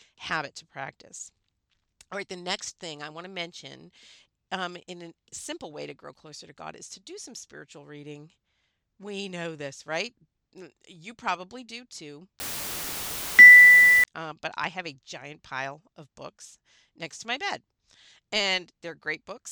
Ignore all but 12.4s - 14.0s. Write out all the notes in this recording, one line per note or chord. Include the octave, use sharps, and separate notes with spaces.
B6